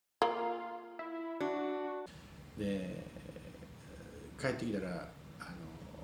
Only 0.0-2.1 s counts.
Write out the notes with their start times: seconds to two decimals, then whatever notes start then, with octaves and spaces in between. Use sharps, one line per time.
0.22 A#3 F4
0.99 E4
1.40 D4 F#4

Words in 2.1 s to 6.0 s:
で帰ってきたらあの